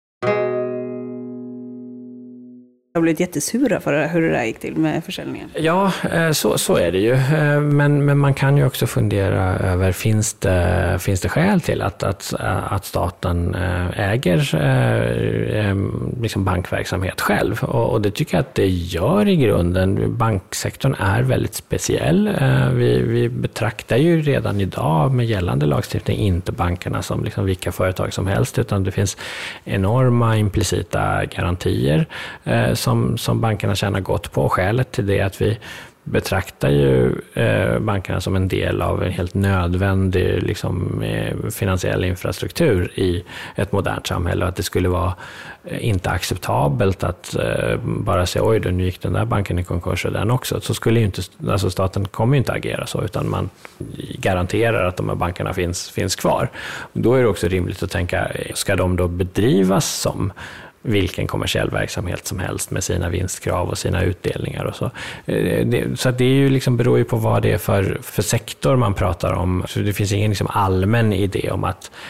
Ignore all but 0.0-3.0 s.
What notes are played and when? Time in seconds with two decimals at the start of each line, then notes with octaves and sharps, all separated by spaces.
0.22 B2 G#3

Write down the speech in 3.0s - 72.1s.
har blivit jättesura för hur det där gick till med försäljningen. Ja, så, så är det ju. Men, men man kan ju också fundera över, finns det, finns det skäl till att, att, att staten äger Eh, liksom bankverksamhet själv. Och, det tycker jag att det gör i grunden. Banksektorn är väldigt speciell. Eh, vi, vi betraktar ju redan idag med gällande lagstiftning inte bankerna som liksom vilka företag som helst, utan det finns enorma implicita garantier eh, som, som bankerna tjänar gott på. Skälet till det är att vi betraktar ju eh, bankerna som en del av en helt nödvändig liksom, eh, finansiell infrastruktur i ett modernt samhälle och att det skulle vara eh, inte acceptabelt att bara säga oj, då, nu gick den där banken i konkurs och den också. Så skulle ju inte, alltså staten kommer ju inte agera så, utan man garanterar att de här bankerna finns, finns kvar. Då är det också rimligt att tänka, ska de då bedrivas som vilken kommersiell verksamhet som helst med sina vinstkrav och sina utdelningar och så. Eh, så det är ju liksom, beror ju på vad det är för, för sektor man pratar om. Så det finns ingen liksom allmän idé om att